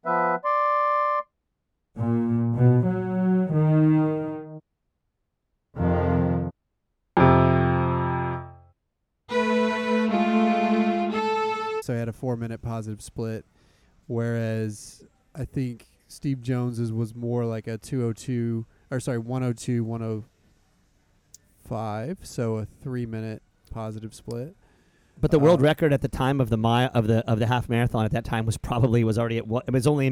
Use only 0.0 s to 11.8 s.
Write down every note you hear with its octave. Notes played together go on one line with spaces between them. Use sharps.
F3 B3 B4 E5
D5 C6
A#2
B2
F#3
D#3
F2 C3 D#3 F3
F2 C3
A3 B4
G#3 F4
A4